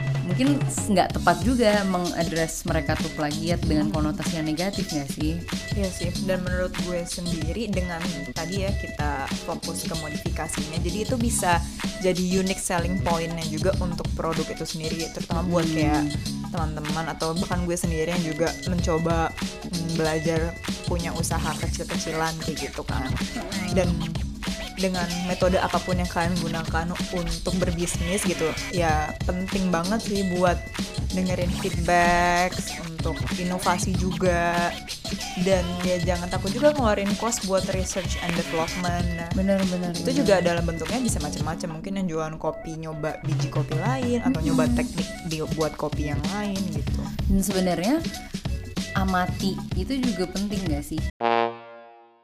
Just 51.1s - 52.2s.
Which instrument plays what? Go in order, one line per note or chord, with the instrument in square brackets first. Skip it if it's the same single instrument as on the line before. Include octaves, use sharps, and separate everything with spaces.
[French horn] A#2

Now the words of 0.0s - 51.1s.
mungkin nggak tepat juga mengadres mereka tuh plagiat dengan konotasi yang negatif nggak sih? Iya sih, dan menurut gue sendiri dengan tadi ya kita fokus ke modifikasinya, jadi itu bisa jadi unique selling pointnya juga untuk produk itu sendiri, terutama buat kayak teman-teman atau bahkan gue sendiri yang juga mencoba belajar punya usaha kecil-kecilan kayak gitu kan. Dan dengan metode apa pun yang kalian gunakan untuk berbisnis gitu ya penting banget sih buat dengerin feedback untuk inovasi juga. Dan ya jangan takut juga ngeluarin cost buat research and development. Nah, benar-benar itu juga dalam bentuknya bisa macam-macam. Mungkin yang jualan kopi nyoba biji kopi lain atau nyoba teknik buat kopi yang lain gitu. Dan sebenarnya amati itu juga penting gak sih?